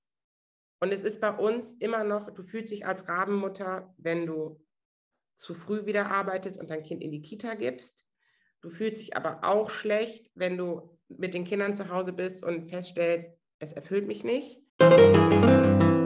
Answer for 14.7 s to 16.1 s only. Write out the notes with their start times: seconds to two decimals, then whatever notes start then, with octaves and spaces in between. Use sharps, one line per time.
14.81 E3 C5
14.91 C5
14.97 G2 A#4
15.14 E3 G#4
15.31 G2 G#4
15.43 A#3
15.47 E3 C4
15.63 G2
15.80 E3